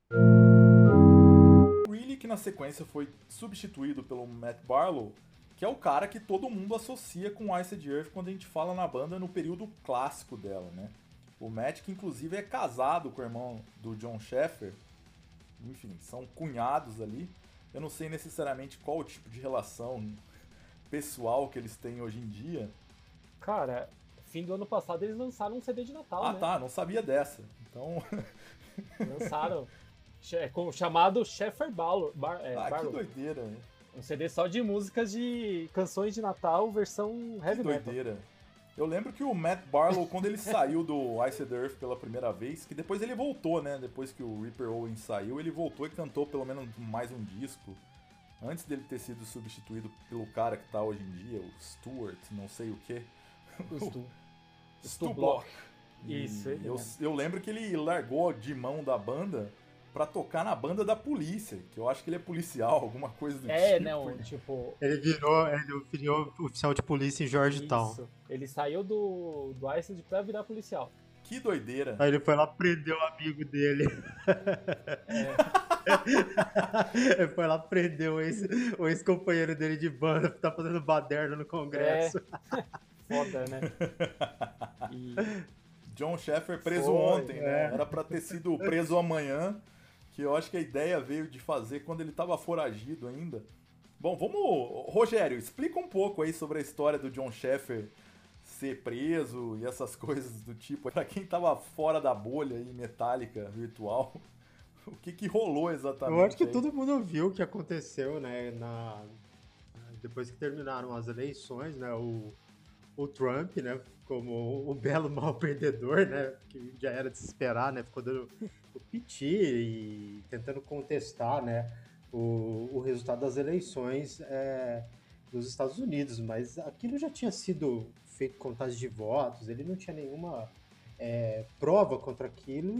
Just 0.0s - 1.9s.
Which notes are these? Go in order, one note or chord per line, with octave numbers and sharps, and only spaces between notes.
A#2 F3 A3 A#4
F#2 D#3 G3 C4 E4 G#4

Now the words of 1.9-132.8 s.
Greeley, que na sequência foi substituído pelo Matt Barlow. Que é o cara que todo mundo associa com Ice the Earth quando a gente fala na banda no período clássico dela, né? O Matt, que inclusive é casado com o irmão do John Sheffer, enfim, são cunhados ali. Eu não sei necessariamente qual o tipo de relação pessoal que eles têm hoje em dia. Cara, fim do ano passado eles lançaram um CD de Natal, ah, né? tá, não sabia dessa. Então. Lançaram. chamado Sheffer Barlow. Bar, é, ah, Barlow. que doideira, né? Um CD só de músicas de canções de Natal, versão heavy que metal. doideira. Eu lembro que o Matt Barlow, quando ele saiu do Ice the Earth pela primeira vez, que depois ele voltou, né? Depois que o Reaper Owens saiu, ele voltou e cantou pelo menos mais um disco. Antes dele ter sido substituído pelo cara que tá hoje em dia, o Stuart, não sei o que. O Stu. Stu Block. Isso, ele eu, eu lembro que ele largou de mão da banda pra tocar na banda da polícia, que eu acho que ele é policial, alguma coisa do É, tipo. né? O, tipo. Ele virou, ele virou oficial de polícia em Georgetown. Isso. Ele saiu do, do Ice pra virar policial. Que doideira. Aí ele foi lá prender o amigo dele. ele foi lá prender o ex- ex-companheiro dele de banda que tá fazendo baderna no congresso. Foda, né? E, John Sheffer preso Foi, ontem, né? é. Era pra ter sido preso amanhã, que eu acho que a ideia veio de fazer quando ele tava foragido ainda. Bom, vamos. Rogério, explica um pouco aí sobre a história do John Sheffer ser preso e essas coisas do tipo. Pra quem tava fora da bolha aí, metálica, virtual, o que que rolou exatamente? Eu acho que aí? todo mundo viu o que aconteceu, né? Na... Depois que terminaram as eleições, né? O, o Trump, né? Como o belo mal perdedor, né? Que já era de se esperar, né? Ficou dando o piti e tentando contestar, né? O, o resultado das eleições é, dos Estados Unidos. Mas aquilo já tinha sido feito contagem de votos, ele não tinha nenhuma é, prova contra aquilo